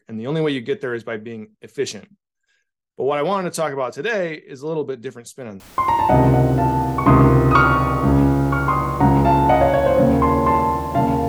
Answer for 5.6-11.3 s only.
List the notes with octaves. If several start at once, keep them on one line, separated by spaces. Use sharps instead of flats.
C6
A#5
A5
C#2 C3 D#3 D#5 F#5
D#5 F#5
F5 A5
C#6
C#2 C3 D#3 C6 D#6
D#6
C#6 F6
C#2 C#3
C#6 F6
C6 D#6
C#2 C#3 F#5 A#5
F5 A5
D#5 F#5
C#5 F5
C#5
C5
D#2 C#3 C#5
A5 C6
A5 C6
D#2 C#3 F5 A5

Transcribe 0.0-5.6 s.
And the only way you get there is by being efficient. But what I wanted to talk about today is a little bit different spin on